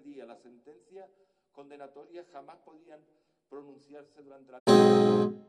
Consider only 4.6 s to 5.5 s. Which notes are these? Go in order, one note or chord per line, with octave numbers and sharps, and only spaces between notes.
B1 G#2 C4 C#4 D#5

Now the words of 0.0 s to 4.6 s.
día, la sentencia condenatorias jamás podían pronunciarse durante la